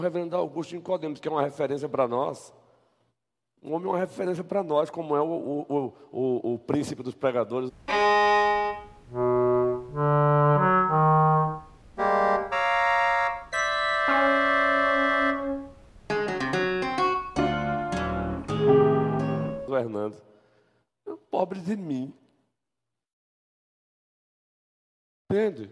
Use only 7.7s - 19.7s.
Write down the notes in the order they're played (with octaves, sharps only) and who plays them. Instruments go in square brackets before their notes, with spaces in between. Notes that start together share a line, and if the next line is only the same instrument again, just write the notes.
[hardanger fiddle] G#3
[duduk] B2
D3
F#3
D#3
[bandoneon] G3 G#3 A#3 G4
C#5 F5 A#5 D6 E6
[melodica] C5 D5 E5 [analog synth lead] B6
[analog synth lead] C#4
[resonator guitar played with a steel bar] G#3
F#3
C3
F#3
C4
F#4
[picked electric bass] D2 [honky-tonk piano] D4 F4 [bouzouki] F#5
[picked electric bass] D#1 F#3 [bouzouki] E3 C#4
[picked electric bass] A2 D#3 [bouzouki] G#3 G#4
[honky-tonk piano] C3 G4
[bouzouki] C#5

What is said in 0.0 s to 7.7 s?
o reverendo Augusto Nicodemos, que é uma referência para nós. Um homem é uma referência para nós, como é o, o, o, o, príncipe dos pregadores,